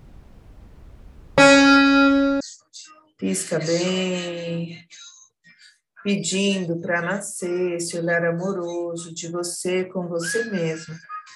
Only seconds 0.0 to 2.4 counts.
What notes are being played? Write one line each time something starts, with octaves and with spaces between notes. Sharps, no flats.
C#4